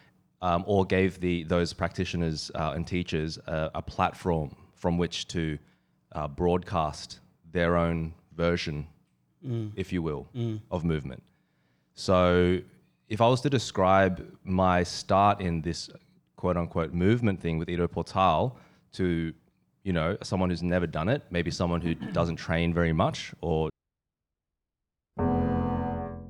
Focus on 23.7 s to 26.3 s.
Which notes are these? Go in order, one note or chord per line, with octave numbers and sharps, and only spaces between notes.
F1 E2 B3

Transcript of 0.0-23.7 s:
um, or gave the those practitioners uh, and teachers a, a platform from which to uh, broadcast their own version, mm. if you will, mm. of movement. So, if I was to describe my start in this quote unquote movement thing with Ido Portal to, you know, someone who's never done it, maybe someone who doesn't train very much or